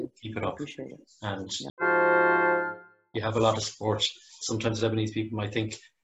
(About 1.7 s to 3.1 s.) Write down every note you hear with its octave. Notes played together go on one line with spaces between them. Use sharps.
G#2 F3 F#4 C5 A5 F6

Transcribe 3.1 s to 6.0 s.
you have a lot of support. Sometimes Lebanese people might think